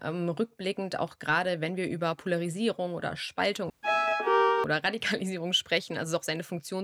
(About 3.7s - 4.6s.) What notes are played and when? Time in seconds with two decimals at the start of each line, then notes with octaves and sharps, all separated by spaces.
3.85 E5 G#5
4.23 G4 A#4